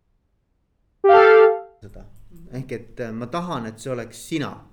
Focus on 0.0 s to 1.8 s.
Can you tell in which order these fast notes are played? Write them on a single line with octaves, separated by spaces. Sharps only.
G4 F5 A4